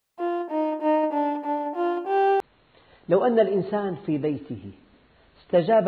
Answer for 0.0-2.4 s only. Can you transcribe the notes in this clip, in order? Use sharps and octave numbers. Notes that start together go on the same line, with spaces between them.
F4
D#4
D#4
D4
D4
F4
G4